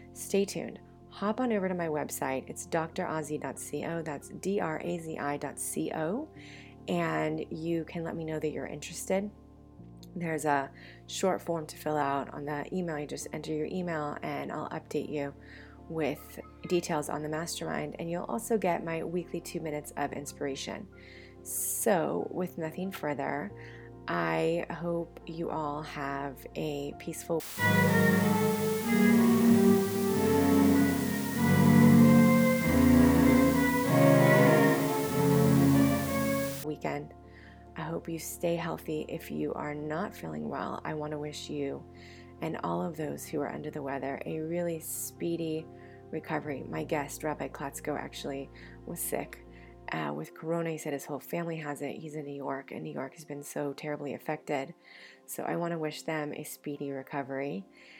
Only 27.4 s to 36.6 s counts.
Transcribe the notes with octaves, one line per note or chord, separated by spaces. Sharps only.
G#2 D#3 F#3 B4
A#4
A4
G#2 E3 G3 A#3 G#4
F#4
G4
F#2 C#3 F3 G#3 B3 A4
B4
A#4
G2 D3 F#3 A#3 B4
C5
E2 C#3 E3
C5
B4
C3 D#3 G#3 C#4 F4 C#5
B4
A#4
A4
F2 C#3 F3 A3
D5
C#5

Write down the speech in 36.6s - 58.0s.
weekend. I hope you stay healthy. If you are not feeling well, I want to wish you and all of those who are under the weather a really speedy recovery. My guest, Rabbi Klatzko, actually was sick uh, with corona. He said his whole family has it. He's in New York, and New York has been so terribly affected. So I want to wish them a speedy recovery